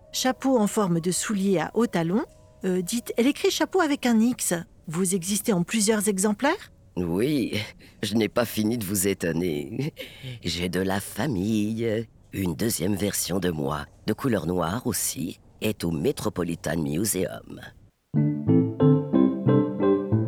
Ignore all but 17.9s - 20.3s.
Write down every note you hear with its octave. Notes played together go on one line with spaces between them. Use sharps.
D3 A3 D4
A2 E3 C4 E4 A4
D3 C4 A4 C5
G3 C4 E4 C5
C3 G3 D4 A4 C5
G3 D4 G4 C5
A2 A3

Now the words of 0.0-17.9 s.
Chapeau en forme de soulier à haut talon. Euh, dites, elle écrit chapeau avec un X. Vous existez en plusieurs exemplaires? Oui, je n'ai pas fini de vous étonner. J'ai de la famille. Une deuxième version de moi, de couleur noire aussi, est au Metropolitan Museum.